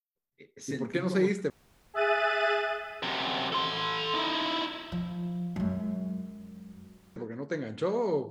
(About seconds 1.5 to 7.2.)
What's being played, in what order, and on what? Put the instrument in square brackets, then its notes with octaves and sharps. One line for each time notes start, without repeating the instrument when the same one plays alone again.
[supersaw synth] G#4 E5 F#6 A6 D#7
[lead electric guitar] F#2 C3
A4 C6
D#4 E4
[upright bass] F3
F#2 G#3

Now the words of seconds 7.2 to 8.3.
¿Porque no te enganchó?